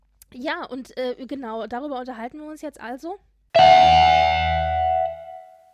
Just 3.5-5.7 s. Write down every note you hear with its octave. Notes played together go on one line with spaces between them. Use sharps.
E5 F#5